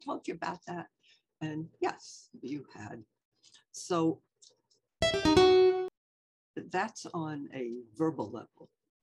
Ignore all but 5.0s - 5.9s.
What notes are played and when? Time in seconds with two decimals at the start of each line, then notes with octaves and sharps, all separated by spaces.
5.02 E5
5.14 G4
5.25 D#4
5.37 F#4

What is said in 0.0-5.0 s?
told you about that. And yes, you had. So